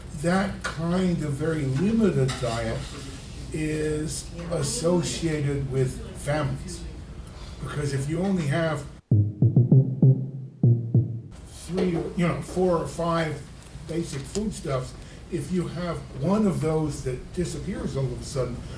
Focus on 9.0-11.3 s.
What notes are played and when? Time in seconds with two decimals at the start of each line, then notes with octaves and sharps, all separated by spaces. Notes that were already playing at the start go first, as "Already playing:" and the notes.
9.12 G#2
9.42 A2
9.56 A#2
9.72 C3
10.02 C3
10.63 A#2
10.95 A2